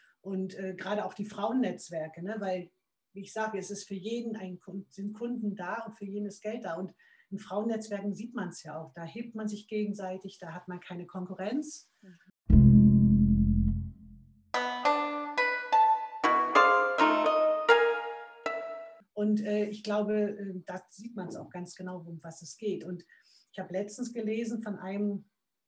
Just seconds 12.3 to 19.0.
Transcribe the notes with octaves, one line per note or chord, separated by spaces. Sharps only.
F1 G#3
B3
D4
B4
A5
B2 E4 F#4
G#4 C5 D5 F5
A3 D#4 F4 E5
D#5
A#4 F5 G#5
E5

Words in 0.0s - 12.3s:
und äh, gerade auch die Frauennetzwerke, ne? weil wie ich sage, es ist für jeden ein, sind Kunden da und für jeden ist Geld da. Und in Frauennetzwerken sieht man es ja auch. Da hebt man sich gegenseitig, da hat man keine Konkurrenz. Mhm.